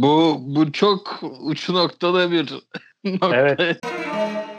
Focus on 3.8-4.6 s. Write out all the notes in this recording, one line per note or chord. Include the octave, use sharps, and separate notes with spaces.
A#3
F4
E4
D4
G#3